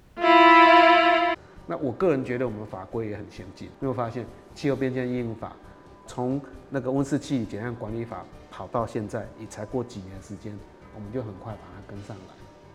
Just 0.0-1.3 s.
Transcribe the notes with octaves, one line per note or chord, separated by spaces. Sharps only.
E4 F4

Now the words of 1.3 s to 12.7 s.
那我个人觉得我们法规也很先进。没有发现气候变迁应用法从那个温室气体减量管理法跑到现在也才过几年时间，我们就很快把它跟上来。